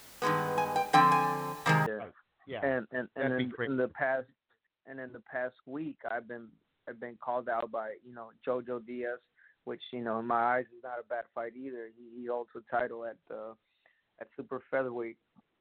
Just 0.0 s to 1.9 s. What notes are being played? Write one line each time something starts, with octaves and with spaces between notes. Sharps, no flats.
G2 D#3 G#3 B3
G#5
G5
D3 F3 C4 G5
G#5
C3 D#3 G#3